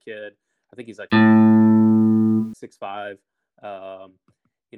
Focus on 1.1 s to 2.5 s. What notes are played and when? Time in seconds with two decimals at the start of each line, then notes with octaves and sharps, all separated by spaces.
1.12 A2